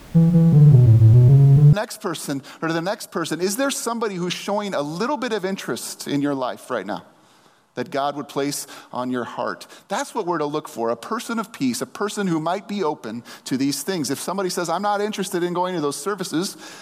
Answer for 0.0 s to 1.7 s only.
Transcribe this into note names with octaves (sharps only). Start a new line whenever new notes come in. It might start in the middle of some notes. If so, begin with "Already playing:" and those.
E3
E3
D3
B2
A2
A2
B2
C#3
D3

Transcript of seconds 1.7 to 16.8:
next person or to the next person. Is there somebody who's showing a little bit of interest in your life right now? That God would place on your heart. That's what we're to look for a person of peace, a person who might be open to these things. If somebody says, I'm not interested in going to those services,